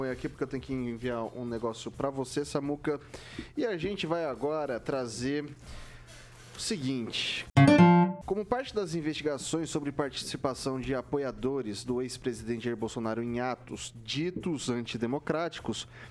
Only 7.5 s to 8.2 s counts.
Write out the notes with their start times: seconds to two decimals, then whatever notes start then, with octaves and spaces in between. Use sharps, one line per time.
7.57 C#3
7.67 D4
7.78 F3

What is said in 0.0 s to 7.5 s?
oi aqui, porque eu tenho que enviar um negócio pra você, Samuca. E a gente vai agora trazer seguinte: